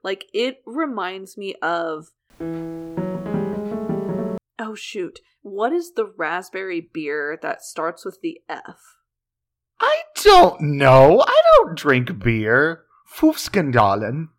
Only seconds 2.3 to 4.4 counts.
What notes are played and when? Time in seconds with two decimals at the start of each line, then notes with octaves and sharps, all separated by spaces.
2.40 E3
2.97 F#3
3.15 F#3
3.26 G#3
3.34 G3
3.53 G#3
3.71 A3
3.89 G3
4.09 F#3
4.18 A3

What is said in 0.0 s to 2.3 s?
Like, it reminds me of,